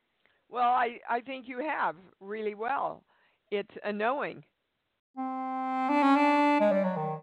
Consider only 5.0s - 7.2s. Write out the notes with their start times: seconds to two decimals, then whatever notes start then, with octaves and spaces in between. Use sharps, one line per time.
5.17 C4
5.89 D4
6.03 C#4
6.16 D4
6.61 G#3
6.72 G3
6.84 F#3
6.97 D#3